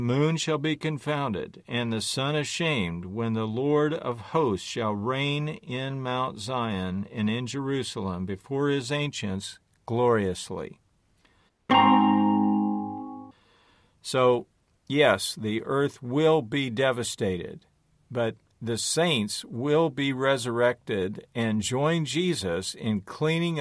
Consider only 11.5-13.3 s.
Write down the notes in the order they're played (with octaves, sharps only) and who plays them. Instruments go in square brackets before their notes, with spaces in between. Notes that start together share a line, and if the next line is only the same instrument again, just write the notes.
[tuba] G#2 [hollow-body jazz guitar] C4 [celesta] G5 G#5 C#6 [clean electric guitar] A#5 C6